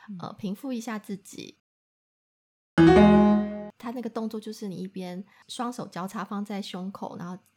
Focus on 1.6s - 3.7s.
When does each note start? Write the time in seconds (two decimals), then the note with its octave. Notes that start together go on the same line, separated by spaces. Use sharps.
2.78 E3
2.87 F#4
2.96 G#3